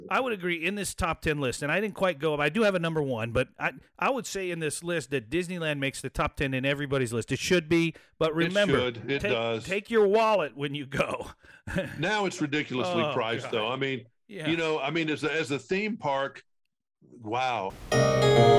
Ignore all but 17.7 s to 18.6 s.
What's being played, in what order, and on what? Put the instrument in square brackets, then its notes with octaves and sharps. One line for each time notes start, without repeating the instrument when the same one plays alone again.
[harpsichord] C2 D#5
G#4
A#2